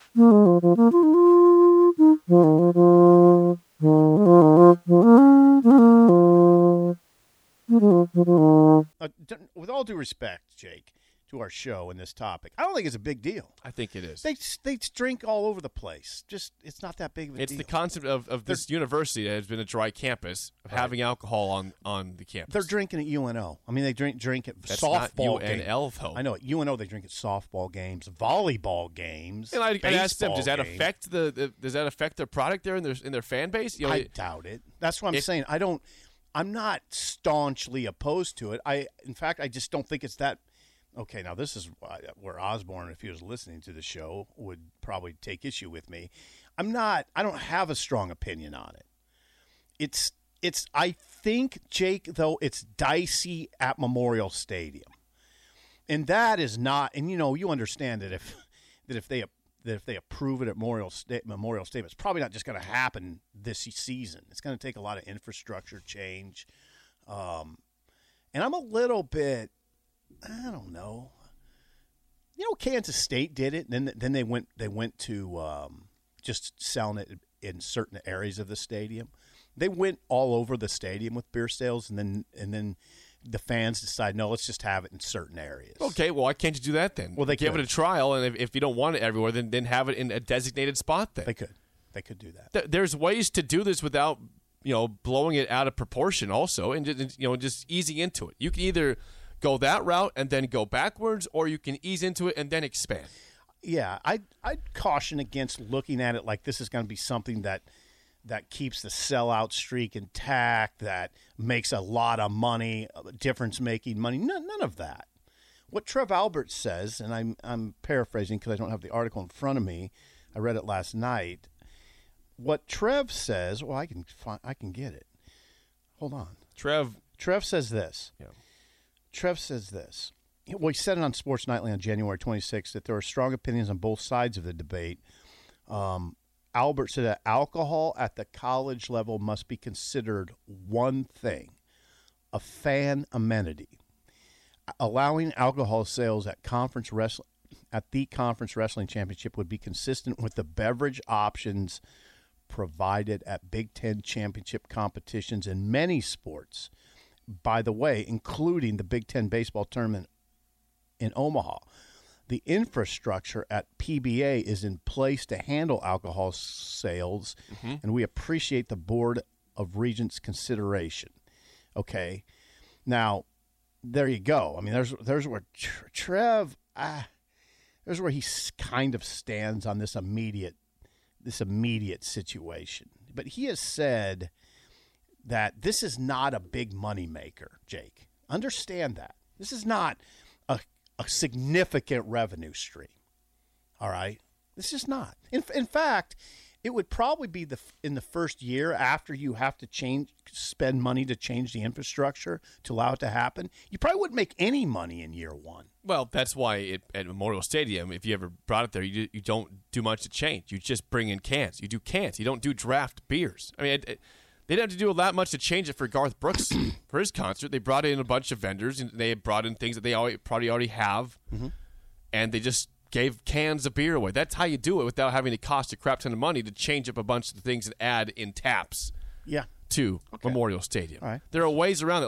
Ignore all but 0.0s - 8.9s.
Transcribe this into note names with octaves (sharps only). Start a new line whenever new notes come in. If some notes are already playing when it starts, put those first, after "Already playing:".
A#3
G#3
F3
F3
A#3
F4
D#4
F4
D#4
F3
D#3
F3
F3
D#3
G#3
F3
D#3
F3
F3
A#3
C#4
A#3
C#4
A#3
F3
A#3
G#3
F3
F3
F3
D#3